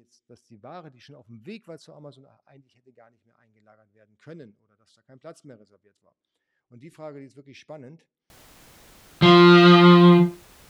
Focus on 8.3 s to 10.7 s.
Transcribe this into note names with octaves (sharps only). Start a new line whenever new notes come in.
F3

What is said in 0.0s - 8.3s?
jetzt, dass die Ware, die schon auf dem Weg war zu Amazon, eigentlich hätte gar nicht mehr eingelagert werden können oder dass da kein Platz mehr reserviert war. Und die Frage, die ist wirklich spannend.